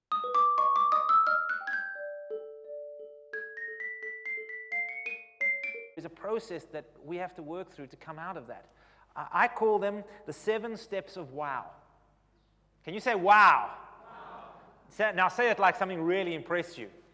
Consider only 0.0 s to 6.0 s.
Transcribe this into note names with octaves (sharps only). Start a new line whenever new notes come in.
D#6
B4
D6
D#5 C#6
D6
D#5 D#6
E6
D#5 F6
F#6
G5
G#6
G6
D5
A4
D5
A4
A4 G#6
A#6
A4
B6
A4 B6
C7
A4
B6
F5 C7
C#7
A#4 D#7
C#5 C7
D7
A#4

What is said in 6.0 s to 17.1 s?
is a process that we have to work through to come out of that. I call them the seven steps of wow. Can you say wow? wow. now say it like something really impressed you.